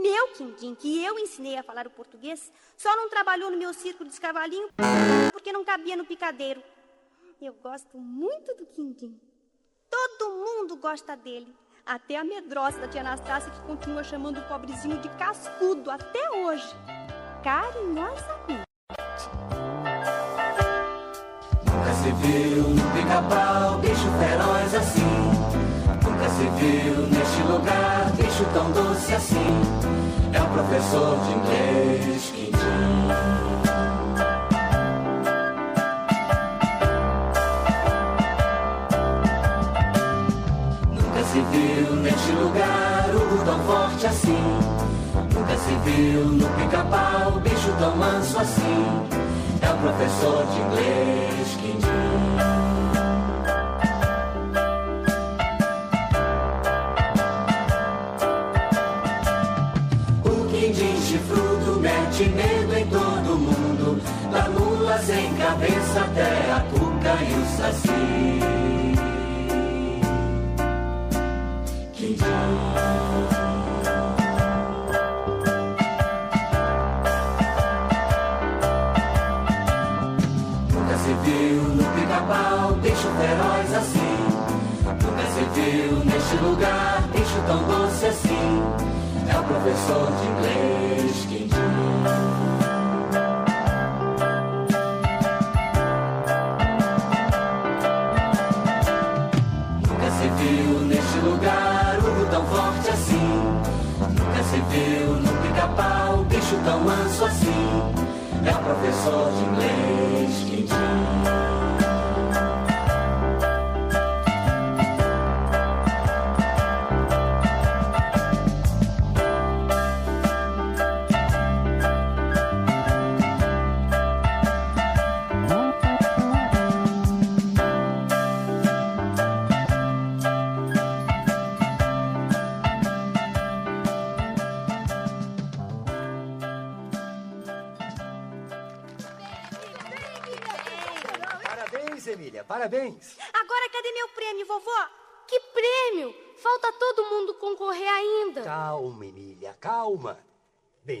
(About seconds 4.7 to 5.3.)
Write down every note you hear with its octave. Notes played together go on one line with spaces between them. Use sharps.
B2 G#3
A2 G#3
C#4